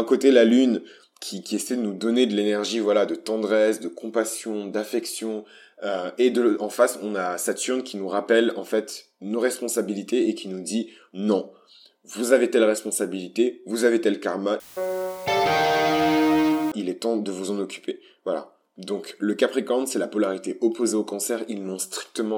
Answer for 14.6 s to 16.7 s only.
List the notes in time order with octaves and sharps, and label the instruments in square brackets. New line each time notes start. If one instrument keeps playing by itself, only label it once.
[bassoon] F#3
[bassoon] G3 [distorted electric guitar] A4 [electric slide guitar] F5
[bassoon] D#3 [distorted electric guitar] D#4 G5